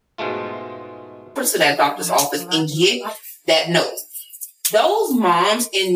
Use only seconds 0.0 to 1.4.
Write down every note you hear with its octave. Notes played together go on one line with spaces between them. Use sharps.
G#2 B2 G#3 A3 F4